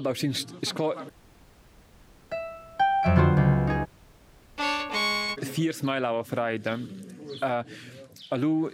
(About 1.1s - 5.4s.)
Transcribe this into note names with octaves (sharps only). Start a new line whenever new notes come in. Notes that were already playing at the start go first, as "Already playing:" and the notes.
E5
G5
F2 F#3 E5 D7
D3 B3 F4 F#4 C5
C#2
D#4 G#4
D4 C#5
G#3 C#6